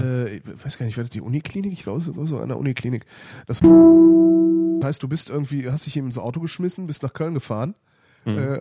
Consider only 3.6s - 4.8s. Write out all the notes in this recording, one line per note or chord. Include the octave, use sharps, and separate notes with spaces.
F#3 E4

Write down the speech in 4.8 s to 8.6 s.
heißt, du bist irgendwie, hast dich eben ins Auto geschmissen, bist nach Köln gefahren, äh,